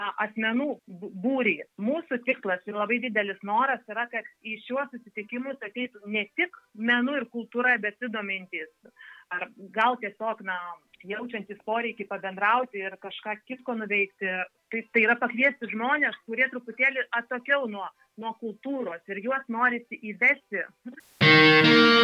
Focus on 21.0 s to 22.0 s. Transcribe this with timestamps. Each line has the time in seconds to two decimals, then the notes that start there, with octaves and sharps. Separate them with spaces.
21.22 D#3
21.64 A#3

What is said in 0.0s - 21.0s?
asmenų būrį. Mūsų tikslas ir labai didelis noras yra, kad į šiuos susitikimus ateitų ne tik menu ir kultūra besidomintys, ar gal tiesiog, na, jaučiantis poreikį pabendrauti ir kažką kitko nuveikti. Tai, tai yra pakviesti žmonės, kurie truputėlį atokiau nuo, nuo kultūros ir juos norisi įvesti